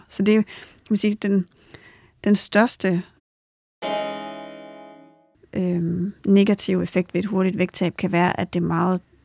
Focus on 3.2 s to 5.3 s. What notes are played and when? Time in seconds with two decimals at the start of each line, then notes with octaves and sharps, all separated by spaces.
3.82 E3 G#3 C#4 D#4